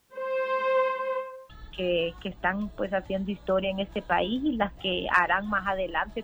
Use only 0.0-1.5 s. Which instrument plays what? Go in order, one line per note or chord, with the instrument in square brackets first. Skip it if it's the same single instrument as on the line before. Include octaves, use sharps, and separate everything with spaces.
[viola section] C5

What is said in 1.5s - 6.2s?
que, que están pues haciendo historia en este país y las que harán más adelante